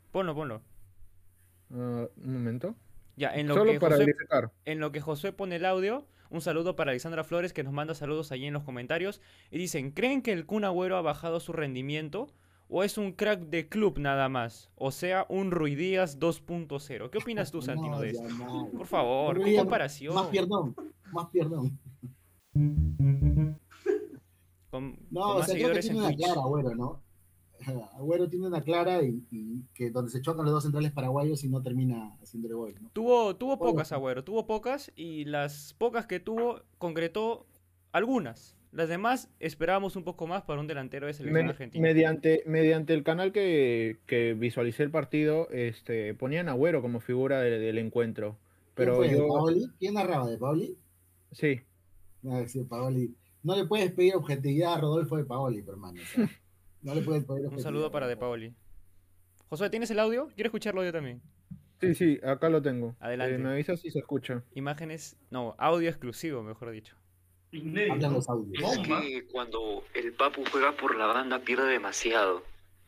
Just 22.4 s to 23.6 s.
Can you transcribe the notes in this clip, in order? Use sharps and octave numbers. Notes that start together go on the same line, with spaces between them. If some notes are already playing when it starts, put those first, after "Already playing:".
D3
D#2
C#3
C#2 D3
D#3